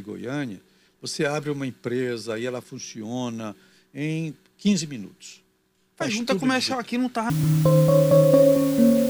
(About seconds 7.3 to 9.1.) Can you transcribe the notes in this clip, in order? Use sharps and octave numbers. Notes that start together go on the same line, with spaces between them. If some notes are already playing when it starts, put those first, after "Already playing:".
Already playing: D#3 C#4
D#3
D#3 C5
D#3 C#5
D#3 C#5
C#4 C#5
C#4
A#3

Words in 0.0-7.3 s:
Goiânia, você abre uma empresa e ela funciona em 15 minutos. A junta comercial aqui não estava